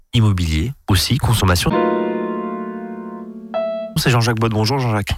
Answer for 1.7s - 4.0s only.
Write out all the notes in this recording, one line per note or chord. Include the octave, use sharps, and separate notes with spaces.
F#3 A3 A#3 D#4 F4 B4
E5